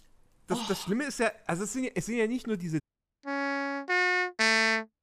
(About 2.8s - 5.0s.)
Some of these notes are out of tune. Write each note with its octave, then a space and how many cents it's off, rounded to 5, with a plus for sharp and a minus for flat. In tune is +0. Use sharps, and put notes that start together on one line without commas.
C#4 +10
F#4 -40
A3 +20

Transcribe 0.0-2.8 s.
Das, das Schlimme ist ja, also es sind ja, es sind ja nicht nur diese